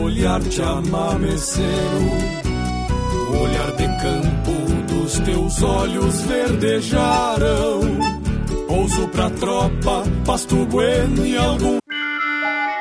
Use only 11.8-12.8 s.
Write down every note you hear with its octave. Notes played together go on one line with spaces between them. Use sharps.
D4 G6 C7 F#7
F6
D4 E6
D#5 G#5
F#4